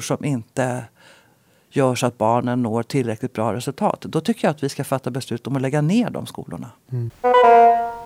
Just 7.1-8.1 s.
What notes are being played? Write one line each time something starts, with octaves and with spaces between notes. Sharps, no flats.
B3
B4
A#3